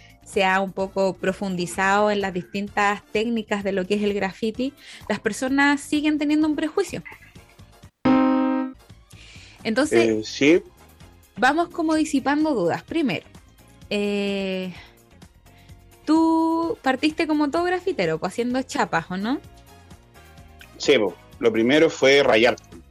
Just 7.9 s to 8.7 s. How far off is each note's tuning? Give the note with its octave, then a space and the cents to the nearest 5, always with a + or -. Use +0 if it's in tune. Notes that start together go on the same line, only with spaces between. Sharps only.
C4 +0 D#4 +0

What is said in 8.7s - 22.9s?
Entonces, eh, sí. vamos como disipando dudas. Primero, eh, Tú partiste como todo grafitero, pues haciendo chapas, ¿o no? Sí, lo primero fue rayar.